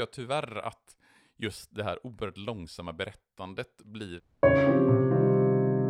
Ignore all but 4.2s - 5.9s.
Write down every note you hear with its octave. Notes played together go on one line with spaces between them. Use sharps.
C#3 C#5
F3 C4 G4
C3
D#3 G3 C4 F4